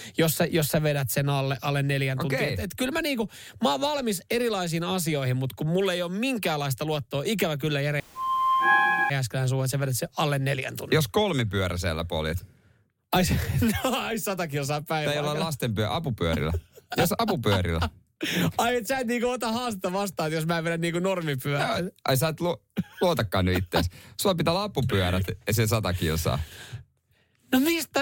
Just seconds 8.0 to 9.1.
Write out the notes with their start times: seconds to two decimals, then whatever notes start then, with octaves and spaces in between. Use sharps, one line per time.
8.16 C6
8.62 G5 G#5